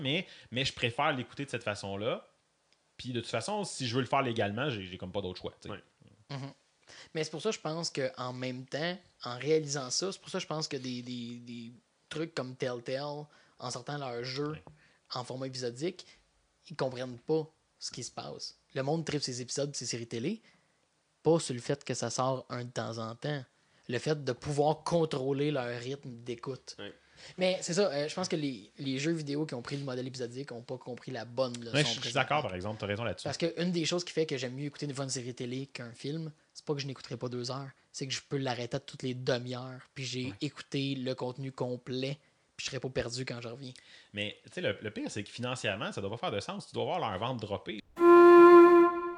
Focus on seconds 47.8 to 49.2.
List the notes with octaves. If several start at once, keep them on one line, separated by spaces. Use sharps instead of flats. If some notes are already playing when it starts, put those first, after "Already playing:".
F4